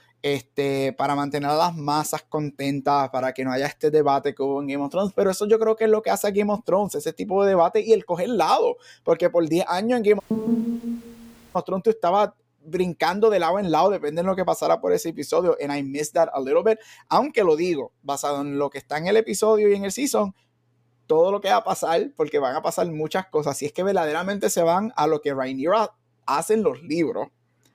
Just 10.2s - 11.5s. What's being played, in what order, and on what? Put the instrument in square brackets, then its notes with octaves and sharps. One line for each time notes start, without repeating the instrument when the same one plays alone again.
[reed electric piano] A3
A#3